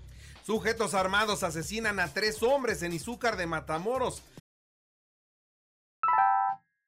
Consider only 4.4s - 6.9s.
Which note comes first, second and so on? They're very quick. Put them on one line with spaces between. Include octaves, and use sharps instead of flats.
E6 B5 A5 G5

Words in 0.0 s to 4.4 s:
Sujetos armados asesinan a tres hombres en Izúcar de Matamoros.